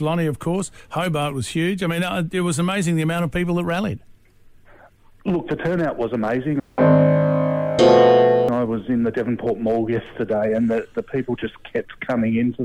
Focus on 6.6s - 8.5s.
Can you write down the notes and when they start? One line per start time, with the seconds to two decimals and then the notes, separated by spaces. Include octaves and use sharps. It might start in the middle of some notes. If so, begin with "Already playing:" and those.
6.78 G#1 C4 D4
7.79 B2 F3 A3